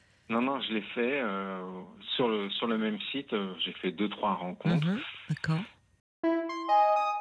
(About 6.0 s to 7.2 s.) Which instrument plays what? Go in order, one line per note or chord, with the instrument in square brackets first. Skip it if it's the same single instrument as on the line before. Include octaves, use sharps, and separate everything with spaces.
[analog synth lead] E4
C6
[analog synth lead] D#5 [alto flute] G#5
[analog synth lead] D#6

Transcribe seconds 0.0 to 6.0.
Non, non, je l'ai fait euh, sur, le, sur le même site. Euh, j'ai fait deux, trois rencontres. Mhm, d'accord.